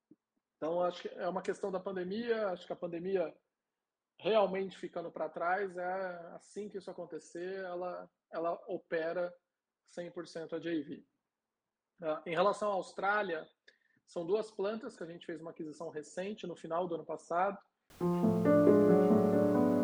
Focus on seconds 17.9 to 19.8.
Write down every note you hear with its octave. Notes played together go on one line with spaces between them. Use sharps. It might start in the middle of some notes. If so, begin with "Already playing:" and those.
F3
A2
D4
G#3
F#3
A2
D4
B3